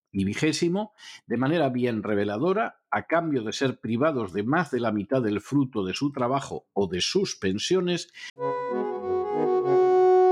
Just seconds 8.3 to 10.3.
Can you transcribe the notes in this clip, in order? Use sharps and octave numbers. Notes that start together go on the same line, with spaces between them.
C#3 B4
G#3 B3 F#4
G#4
F#4
F#2 F#4
G#4
D#3 B3 D#4
F#4
C#3 F#4